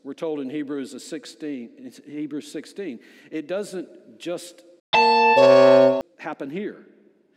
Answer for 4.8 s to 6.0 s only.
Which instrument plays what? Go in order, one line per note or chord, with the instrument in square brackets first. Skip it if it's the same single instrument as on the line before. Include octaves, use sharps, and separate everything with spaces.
[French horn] A#3 [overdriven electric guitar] A5
[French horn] C3 [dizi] C#5